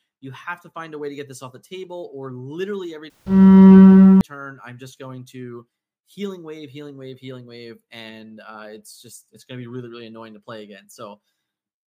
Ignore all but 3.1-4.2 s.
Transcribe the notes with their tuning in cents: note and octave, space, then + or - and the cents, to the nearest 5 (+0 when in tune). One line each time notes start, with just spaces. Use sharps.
G3 -45